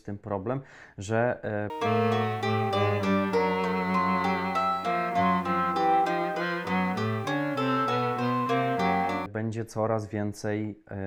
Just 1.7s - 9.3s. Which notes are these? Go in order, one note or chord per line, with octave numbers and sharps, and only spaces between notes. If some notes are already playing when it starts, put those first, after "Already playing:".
Already playing: D#4 A#4
A2 A3 A#3
F#4
A2 A3 G4
G#2 G#3 D5
G2 G3 D4
F#2 F#3 A#4
A3
F4
G4
E5
F3 A#3
F#2 F#3 F4
F3 C4
E3 G4
F3 D#4
F3 B4
F#2 F#3 B3
A2 A3 G4
D3 C#4 D4
C3 C4 A4
B2 B3 F#4
B2 B3 C5
C3 A#3 C4
F#2 F#3 G4
D4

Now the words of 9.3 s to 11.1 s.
będzie coraz więcej